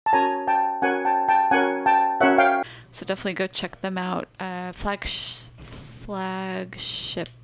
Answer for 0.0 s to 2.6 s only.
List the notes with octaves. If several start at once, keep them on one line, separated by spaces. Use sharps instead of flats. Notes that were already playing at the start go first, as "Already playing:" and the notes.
A5
C#4 F#4 A#4 C#5 G#5 A#5
G5 A5
C#4 F#4 A#4 C#5 F#5 G#5
G5 A5
G5 A5
C#4 F#4 A#4 C#5 F#5 G#5
G5 A5
C#4 F#4 A#4 C#5 E5 F#5
F5 G5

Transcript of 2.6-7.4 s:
So definitely go check them out. Uh, flag sh- flagship